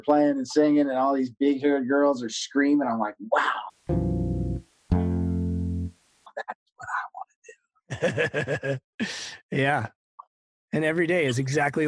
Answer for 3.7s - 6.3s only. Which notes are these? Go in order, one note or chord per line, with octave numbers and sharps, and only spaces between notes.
B1 F#2 E3 F3
F2 A3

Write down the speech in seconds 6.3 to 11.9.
that's what I want. To do. yeah. And every day is exactly